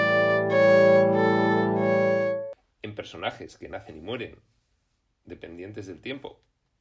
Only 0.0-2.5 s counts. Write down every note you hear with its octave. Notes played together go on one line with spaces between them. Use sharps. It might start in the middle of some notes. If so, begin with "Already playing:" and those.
Already playing: A2 E3 G3 D5
C#5
A4
C#5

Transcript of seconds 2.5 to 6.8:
en personajes que nacen y mueren, dependientes del tiempo,